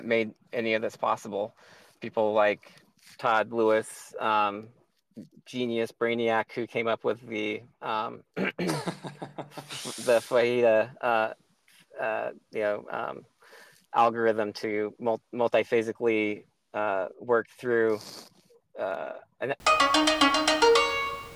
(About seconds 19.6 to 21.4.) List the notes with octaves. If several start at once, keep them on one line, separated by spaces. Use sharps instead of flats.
D#5
C#4
D#4
D#4
C#4
D#4
D#4
A#4
C#5